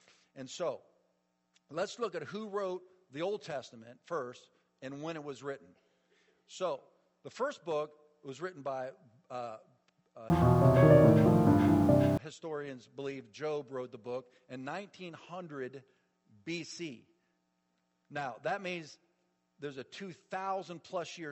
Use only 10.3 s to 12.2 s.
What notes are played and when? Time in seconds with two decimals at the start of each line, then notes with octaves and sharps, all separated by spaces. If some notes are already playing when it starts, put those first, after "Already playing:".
Already playing: E2 F3
10.42 B2
10.62 C3 C#5
10.77 C#5
10.83 D#3
10.90 D5
11.04 A2
11.26 F3
11.47 G2
11.67 E3
11.89 C3 D5